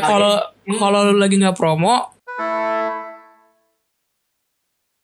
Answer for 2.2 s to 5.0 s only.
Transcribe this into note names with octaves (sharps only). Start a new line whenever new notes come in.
B4
A3 E4 A4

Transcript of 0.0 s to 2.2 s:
kalau kalau lu lagi nggak promo